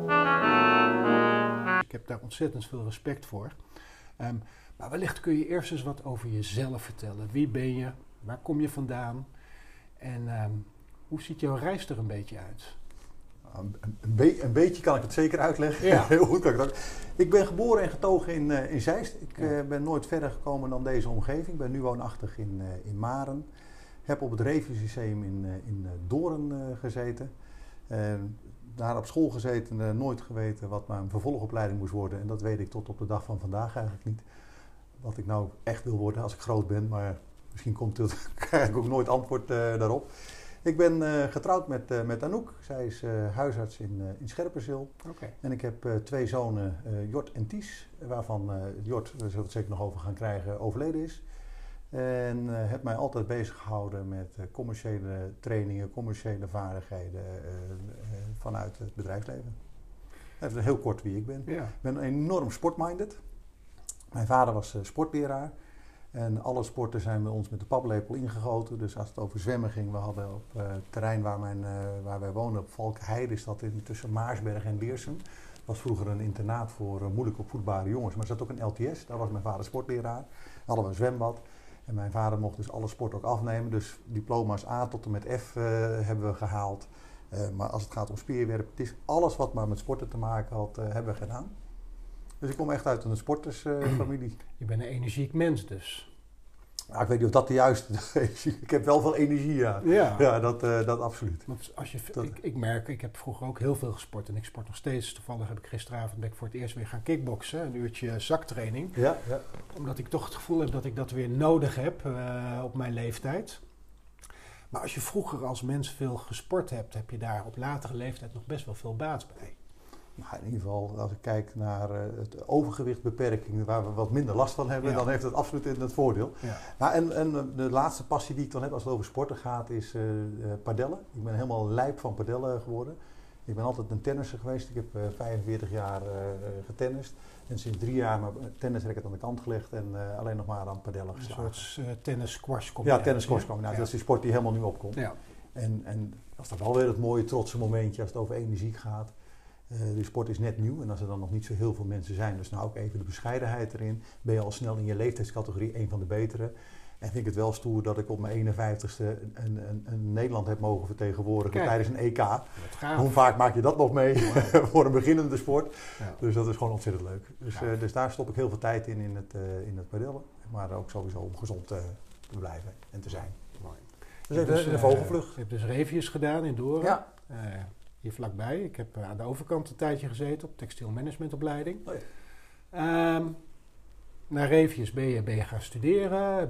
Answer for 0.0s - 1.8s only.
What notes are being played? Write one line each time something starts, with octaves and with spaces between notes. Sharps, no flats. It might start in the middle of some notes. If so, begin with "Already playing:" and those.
Already playing: E2 C#3 E3
D4
C#4
A#2 F#3 A3 B3 D#4
A#2 G3 G#3 A#3
F#3